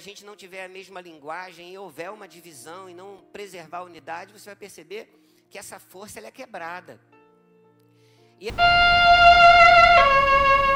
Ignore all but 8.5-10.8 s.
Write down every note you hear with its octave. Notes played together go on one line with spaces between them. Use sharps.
F5
C#5